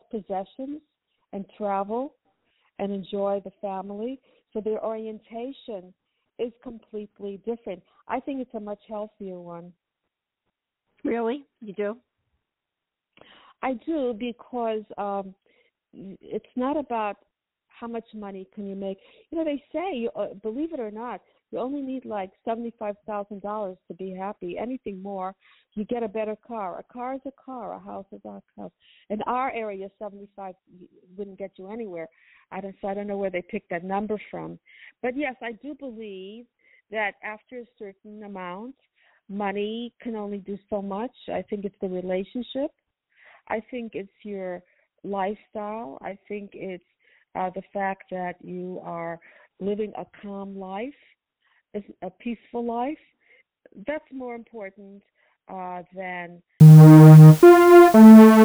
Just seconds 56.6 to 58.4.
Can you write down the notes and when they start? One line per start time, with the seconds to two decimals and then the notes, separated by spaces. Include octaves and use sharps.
56.61 D#3
57.43 F4
57.94 A3